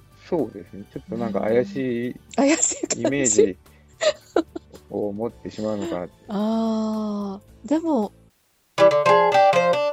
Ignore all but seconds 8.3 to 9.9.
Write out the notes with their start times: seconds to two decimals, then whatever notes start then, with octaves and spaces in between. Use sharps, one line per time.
8.78 E3 G3
8.91 D3
9.06 F3 G#4
9.32 D4 G4
9.53 F3 C5
9.73 D4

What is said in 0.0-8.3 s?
そうですね。ちょっとなんか怪しい怪しい感じ。イメージを持ってしまうのかな あ、でも、